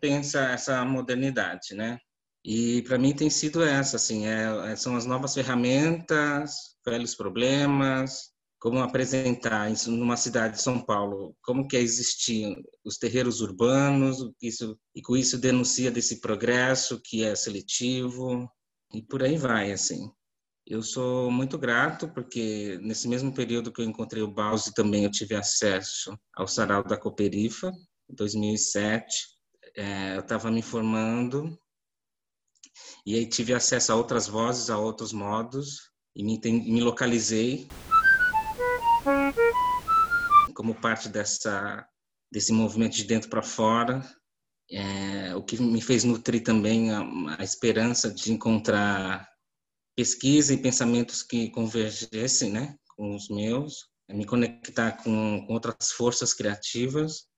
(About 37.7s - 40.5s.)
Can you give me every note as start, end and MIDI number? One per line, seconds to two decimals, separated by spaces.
37.89 38.02 88
38.02 38.14 91
38.19 38.28 90
38.33 38.49 81
38.58 38.77 71
38.81 38.96 82
39.05 39.28 61
39.35 39.52 70
39.53 39.77 83
39.87 40.05 88
40.07 40.25 89
40.29 40.41 86